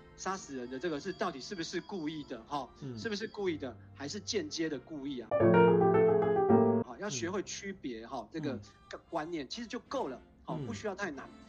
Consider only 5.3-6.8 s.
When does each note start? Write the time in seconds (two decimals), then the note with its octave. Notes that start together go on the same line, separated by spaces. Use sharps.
5.31 D5
5.40 A2 F3 A3 C#5
5.54 A#4
5.68 G#4
5.81 G4
5.94 A4
6.08 G#4
6.22 G#4
6.36 G4
6.49 A2 F#3 A#3 G4